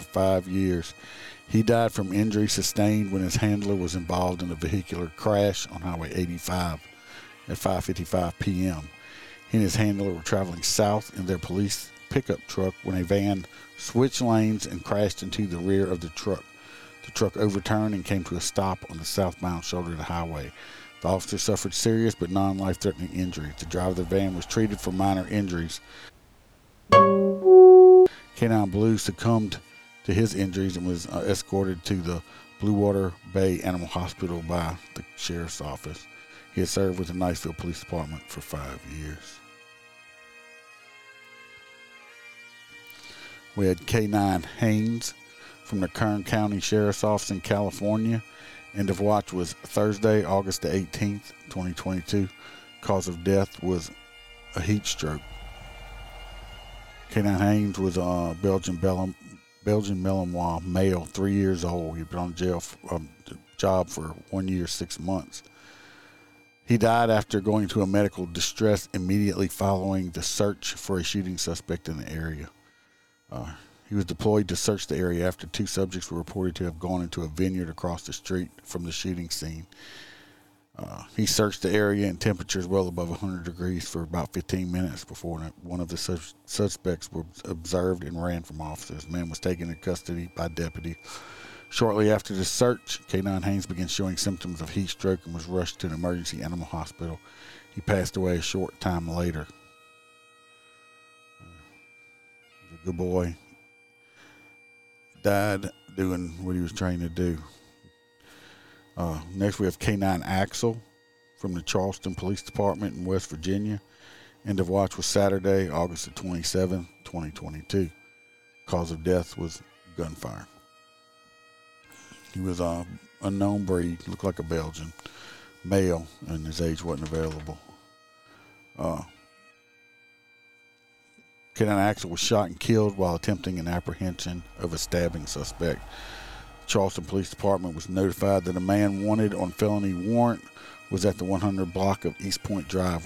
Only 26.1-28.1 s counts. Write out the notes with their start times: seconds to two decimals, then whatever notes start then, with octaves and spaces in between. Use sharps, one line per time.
26.92 G3 C#5
27.45 F#4